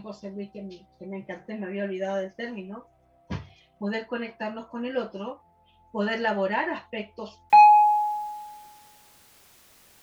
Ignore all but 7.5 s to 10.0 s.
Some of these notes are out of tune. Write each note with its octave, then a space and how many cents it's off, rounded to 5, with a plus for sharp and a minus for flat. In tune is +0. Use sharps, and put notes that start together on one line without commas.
G#5 +20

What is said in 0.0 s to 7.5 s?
José Luis, que me, que me encanté, me había olvidado del término, poder conectarnos con el otro, poder elaborar aspectos